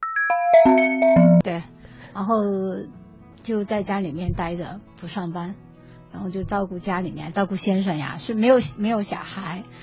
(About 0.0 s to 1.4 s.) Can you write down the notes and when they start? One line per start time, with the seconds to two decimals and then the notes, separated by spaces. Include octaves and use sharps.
0.03 E6
0.16 G#6
0.30 F5
0.54 E5
0.66 C4
0.78 C#7
1.02 E5
1.16 F3